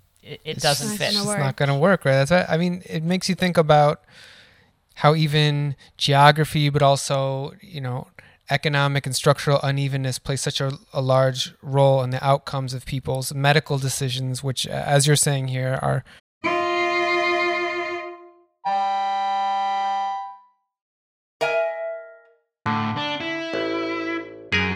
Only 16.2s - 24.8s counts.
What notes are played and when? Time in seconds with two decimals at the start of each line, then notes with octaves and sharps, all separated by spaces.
16.44 F4 D#5
18.66 G5 B5
21.41 A#4 D#5 E5 G#5
22.66 A2 D3
22.97 D4
23.20 E4
23.54 A1
24.52 F#2 G#4 A#4 G#5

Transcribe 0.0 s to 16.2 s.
it, it doesn't not fit. gonna It's work. not going to work, right? That's why, I mean, it makes you think about how even geography, but also you know economic and structural unevenness plays such a, a large role in the outcomes of people's medical decisions, which, as you're saying here, are